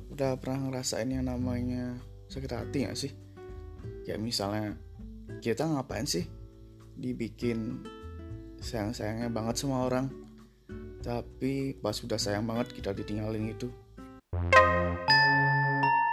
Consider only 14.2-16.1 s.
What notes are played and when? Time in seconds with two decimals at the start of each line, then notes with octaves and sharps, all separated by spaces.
14.33 F2
14.53 C5 D#5
15.08 C#3 A5 A6
15.83 A#5